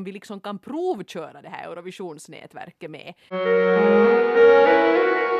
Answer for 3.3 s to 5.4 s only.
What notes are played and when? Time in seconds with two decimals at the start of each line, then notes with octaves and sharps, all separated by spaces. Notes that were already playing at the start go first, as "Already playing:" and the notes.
Already playing: F#3
3.45 A#4
3.76 G#3
4.05 B3
4.35 C#4 A#4
4.66 E4 B4
4.95 F#4 A#4
5.15 A#4